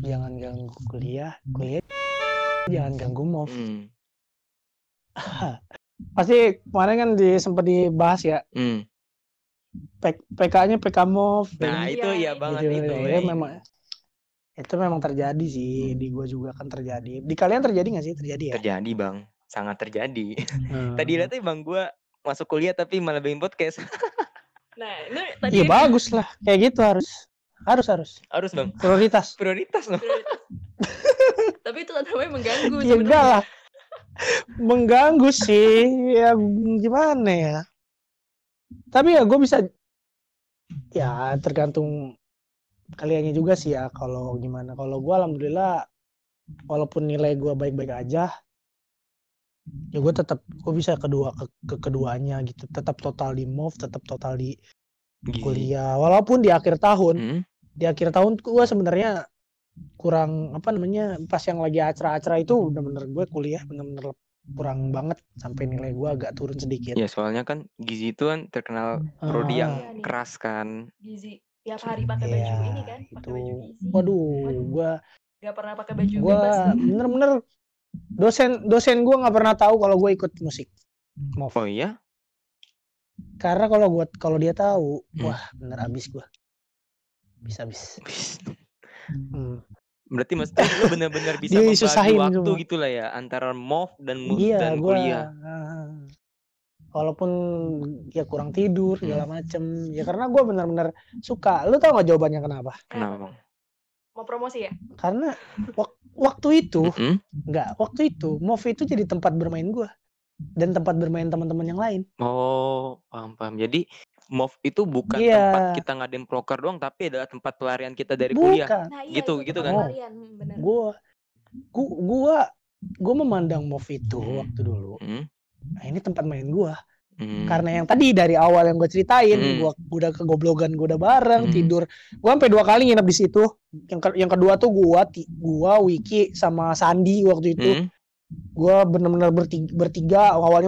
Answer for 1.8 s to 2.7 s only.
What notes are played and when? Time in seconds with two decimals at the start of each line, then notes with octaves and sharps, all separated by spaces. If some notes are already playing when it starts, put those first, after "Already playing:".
1.92 C#5
2.21 A4 D5